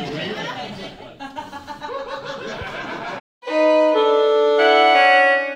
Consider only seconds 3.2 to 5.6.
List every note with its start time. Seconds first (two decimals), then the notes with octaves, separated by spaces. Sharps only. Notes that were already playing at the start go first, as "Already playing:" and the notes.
3.43 D#4 B4
3.95 D4 A4
4.59 E4 F#5
4.95 C#4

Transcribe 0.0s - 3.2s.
So what do you think?